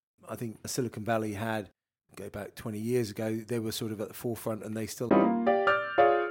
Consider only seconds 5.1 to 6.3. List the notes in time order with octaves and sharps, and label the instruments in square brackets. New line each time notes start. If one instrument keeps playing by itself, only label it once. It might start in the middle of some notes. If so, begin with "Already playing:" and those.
[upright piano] E3 G3 C4 C#4 D#4 F4
A#3 F4
G4 D5 F5
D5 D6 E6 F6 G6 A6
F4 G#4 C#5 D5 F5